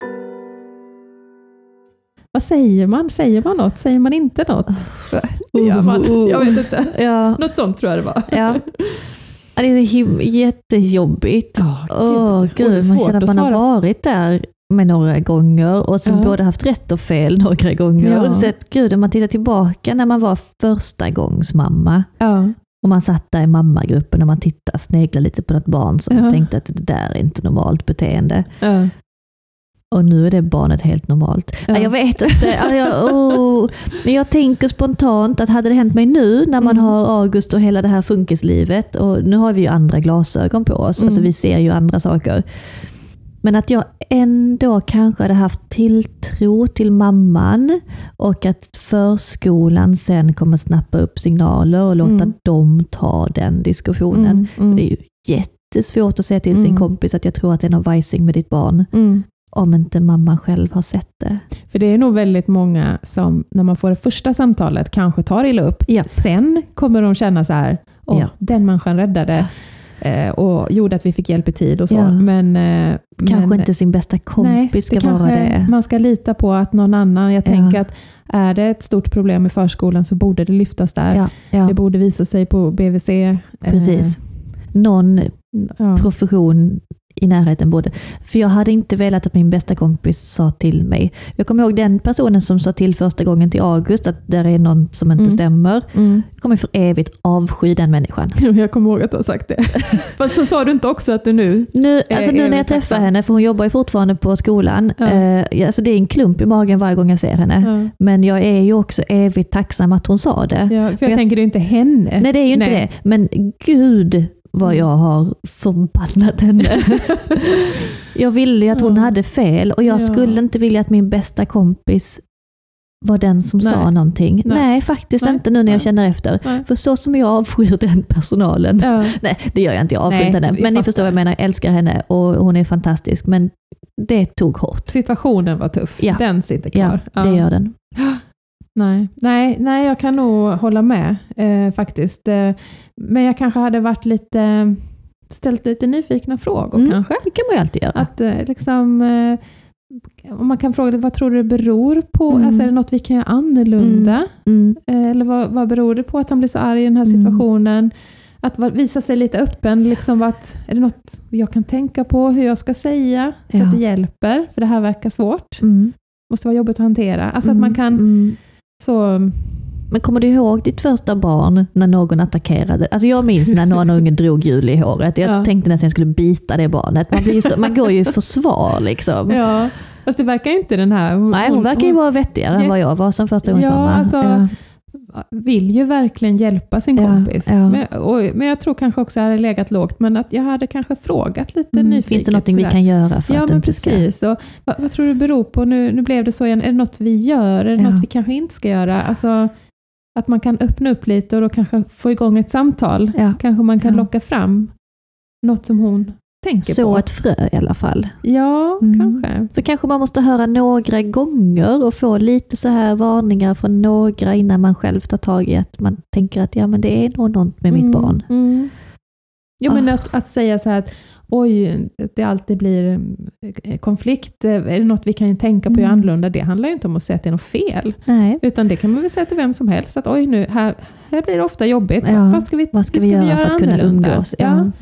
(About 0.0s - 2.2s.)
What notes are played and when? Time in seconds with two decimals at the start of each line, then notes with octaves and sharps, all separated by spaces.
0.01 G3 B3 A#4 B4 B5 A6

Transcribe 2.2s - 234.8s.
Vad säger man? Säger man något? Säger man inte något? Hur gör man? Jag vet inte. Ja. Något sånt tror jag det var. Ja. Ja, Det är jättejobbigt. Oh, Åh gud, man känner att man har varit där med några gånger och sen Ja. både haft rätt och fel några gånger. Ja. Så att, gud, om man tittar tillbaka när man var första gångs mamma Ja, och man satt där i mammagruppen och man tittade, sneglade lite på något barn som Ja. tänkte att det där är inte normalt beteende. ja, Och nu är det barnet helt normalt. Ja. Ja. Jag vet inte. Ja, jag, oh. Men jag tänker spontant att hade det hänt mig nu när man Mm. har August och hela det här funkislivet och nu har vi ju andra glasögon på oss, Mm. alltså vi ser ju andra saker. Men att jag ändå kanske hade haft tilltro till mamman och att förskolan sen kommer snappa upp signaler och låta Mm. dem ta den diskussionen. mm, mm, Det är ju jättesvårt att säga till sin Mm. kompis att jag tror att det är något vajsing med ditt barn mm. om inte mamman själv har sett det. För det är nog väldigt många som, när man får det första samtalet, kanske tar illa upp. Japp. Sen kommer de känna så här, åh, Ja. den människan räddade och gjorde att vi fick hjälp i tid och så. Ja. Men, eh, Kanske men, inte sin bästa kompis ska det vara det. Man ska lita på att någon annan, jag Ja. tänker att är det ett stort problem i förskolan så borde det lyftas där. Ja, Det borde visa sig på BVC. eh, precis. Någon profession i närheten bodde. För jag hade inte velat att min bästa kompis sa till mig. Jag kommer ihåg den personen som sa till första gången till August att det är något som inte Mm. stämmer. Mm. Jag kommer för evigt avsky den människan. Jag kommer ihåg att du har sagt det. Fast så sa du inte också att du nu... Nu, alltså nu är när jag träffar henne, för hon jobbar ju fortfarande på skolan. Ja. Eh, alltså det är en klump i magen varje gång jag ser henne. Ja. Men jag är ju också evigt tacksam att hon sa det. Ja, för jag, jag- tänker det är inte henne. Nej, det är ju inte Nej. det. Men gud vad Mm. jag har förbannat henne. jag ville ju att hon Ja. hade fel och jag Ja. skulle inte vilja att min bästa kompis var den som sa Nej. någonting. Nej, Nej. faktiskt Nej. inte nu när jag känner efter. För så som jag avskyr den personalen. Ja. Nej, det gör jag inte. Jag avskyr inte henne. Men ni fattar. förstår vad jag menar. Jag älskar henne och hon är fantastisk. Men det tog hårt. Situationen var tuff. Ja. Den sitter Ja, kvar. det gör den. Nej, nej, nej, jag kan nog hålla med eh, faktiskt. Eh, men jag kanske hade varit lite, ställt lite nyfikna frågor Mm. kanske. Det kan man ju alltid göra. Att eh, liksom, eh, om man kan fråga vad tror du det beror på? Mm. Alltså är det något vi kan göra annorlunda? Mm. Eh, eller vad, vad beror det på att han blir så arg i den här Mm. situationen? Att visa sig lite öppen, liksom att, är det något jag kan tänka på hur jag ska säga så Ja. att det hjälper? För det här verkar svårt. Mm. Måste vara jobbigt att hantera. Alltså att man kan Mm. Så... Men kommer du ihåg ditt första barn när någon attackerade? Alltså jag minns när någon unge drog Jul i håret. Jag Ja. tänkte nästan jag skulle bita det barnet. Man, så, man går ju i försvar liksom. Ja, fast det verkar inte den här... Nej, hon verkar ju vara vettigare än vad jag var som första gångs Ja, alltså, ja. Vill ju verkligen hjälpa sin kompis. ja. Men, och, men jag tror kanske också jag hade legat lågt, men att jag hade kanske frågat lite Mm, nyfiket. Finns det något vi sådär. kan göra för Ja, att men inte ska... precis. Och, vad, vad tror du beror på? Nu, nu blev det så igen. Är det något vi gör? Är det Ja. något vi kanske inte ska göra? Alltså, att man kan öppna upp lite och då kanske få igång ett samtal. Kanske man kan locka fram något som hon tänker Så på. ett frö i alla fall. Ja, Mm. kanske. För kanske man måste höra några gånger och få lite så här varningar från några innan man själv tar tag i att man tänker att ja men det är nog något med mitt Mm, barn. Mm. Jo, men Ah. att, att säga så här att oj, det alltid blir eh, konflikt, eh, är det något vi kan tänka på göra Mm. annorlunda? Det handlar ju inte om att säga att det är något fel, Nej, utan det kan man väl säga till vem som helst, att oj, nu, här, här blir det ofta jobbigt. Ja. Vad ska vi, vad ska hur vi göra för att kunna umgås? Ja.